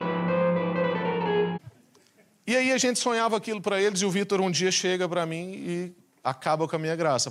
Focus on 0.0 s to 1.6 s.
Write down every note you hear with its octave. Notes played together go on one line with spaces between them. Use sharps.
G#2 F3 B4
C5
B4
C5
B4
A4
A#4
A4
G#4